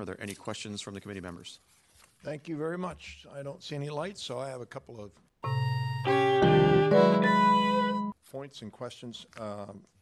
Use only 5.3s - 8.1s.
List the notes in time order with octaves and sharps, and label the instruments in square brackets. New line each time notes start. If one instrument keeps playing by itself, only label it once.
[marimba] A2 C3 [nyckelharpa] A#5
[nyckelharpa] C#4 C#5 [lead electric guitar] G4
[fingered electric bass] E1 C2 F3 [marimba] D#3 [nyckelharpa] D4
[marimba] F#3 B4 D5 [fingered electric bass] G#3 [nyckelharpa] E4 F#4
[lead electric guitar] B4 [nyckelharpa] B5 [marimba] A6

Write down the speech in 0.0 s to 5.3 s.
Are there any questions from the committee members? Thank you very much. I don't see any lights, so I have a couple of